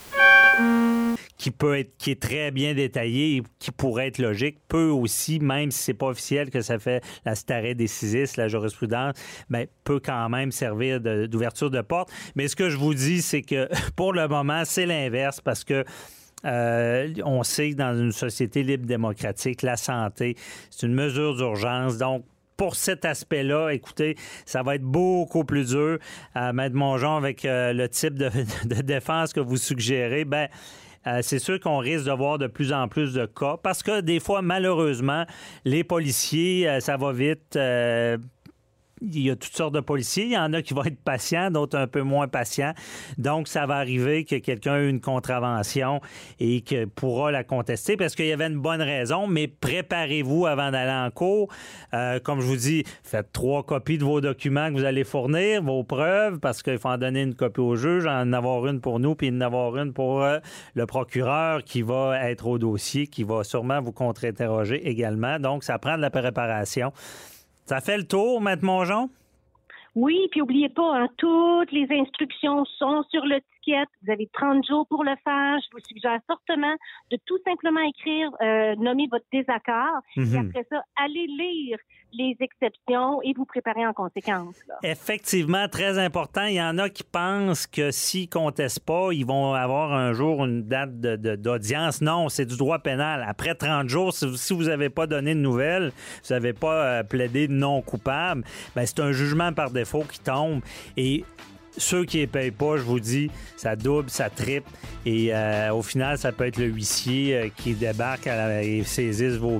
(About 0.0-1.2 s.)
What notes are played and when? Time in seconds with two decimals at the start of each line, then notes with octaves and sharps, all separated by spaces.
0.14 C#5 G5
0.56 A#3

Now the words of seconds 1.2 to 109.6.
qui peut être, qui est très bien détaillé et qui pourrait être logique, peut aussi, même si c'est pas officiel que ça fait la starée décisif, la jurisprudence, mais ben, peut quand même servir d'ouverture de, porte. Mais ce que je vous dis, c'est que pour le moment, c'est l'inverse parce que euh, on sait que dans une société libre démocratique, la santé, c'est une mesure d'urgence. Donc, pour cet aspect-là, écoutez, ça va être beaucoup plus dur à mettre mon genre avec euh, le type de, défense que vous suggérez. Ben, euh, c'est sûr qu'on risque de voir de plus en plus de cas parce que des fois, malheureusement, les policiers, euh, ça va vite il y a toutes sortes de policiers. Il y en a qui vont être patients, d'autres un peu moins patients. Donc, ça va arriver que quelqu'un ait une contravention et que pourra la contester parce qu'il y avait une bonne raison, mais préparez-vous avant d'aller en cours. Euh, comme je vous dis, faites trois copies de vos documents que vous allez fournir, vos preuves, parce qu'il faut en donner une copie au juge, en avoir une pour nous, puis en avoir une pour euh, le procureur qui va être au dossier, qui va sûrement vous contre-interroger également. Donc, ça prend de la préparation. Ça fait le tour, Maître Mongeon? Oui, puis oubliez pas, hein, toutes les instructions sont sur le Vous avez 30 jours pour le faire. Je vous suggère fortement de tout simplement écrire, euh, nommer votre désaccord. Et mhm. après ça, allez lire les exceptions et vous préparer en conséquence. Effectivement, très important. Il y en a qui pensent que s'ils contestent pas, ils vont avoir un jour une date d'audience. non, c'est du droit pénal. Après 30 jours, si vous n'avez pas donné de nouvelles, vous n'avez pas euh, plaidé non coupable, ben c'est un jugement par défaut qui tombe. Et ceux qui ne payent pas, je vous dis, ça double, ça triple. Et euh, au final, ça peut être le huissier euh, qui débarque et saisisse vos